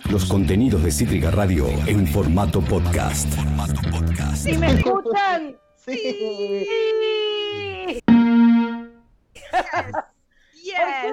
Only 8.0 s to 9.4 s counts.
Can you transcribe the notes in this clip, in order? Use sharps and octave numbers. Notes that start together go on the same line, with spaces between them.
A#3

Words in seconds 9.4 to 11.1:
Yes.